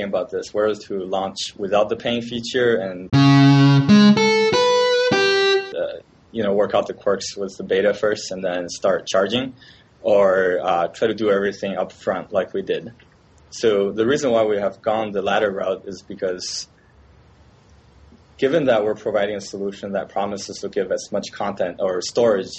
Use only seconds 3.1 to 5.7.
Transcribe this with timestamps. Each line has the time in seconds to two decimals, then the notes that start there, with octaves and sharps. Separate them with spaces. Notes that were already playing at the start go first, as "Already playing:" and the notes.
3.13 C#3
3.89 G#3
4.17 A4
4.54 B4
5.12 G4